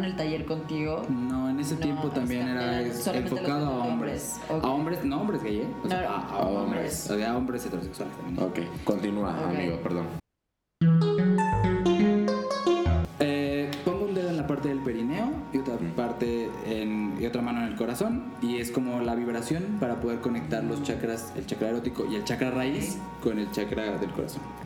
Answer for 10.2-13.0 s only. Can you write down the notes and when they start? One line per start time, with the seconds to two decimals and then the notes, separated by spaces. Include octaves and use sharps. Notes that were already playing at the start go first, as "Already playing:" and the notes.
10.81 E3
11.01 G#4
11.18 F#3
11.38 A5
11.52 G#1
11.64 F#3
11.86 F4
11.99 G#3
12.28 C5
12.51 C#5
12.67 F4
12.86 E2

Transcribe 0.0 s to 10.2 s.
el taller contigo. No, en ese No, tiempo también era enfocado a hombres. hombres, ok. A hombres, no hombres gay, ¿eh? O sea, No, a, no, a hombres. hombres. A hombres heterosexuales también. Ok, continúa, Ok. amigo, perdón.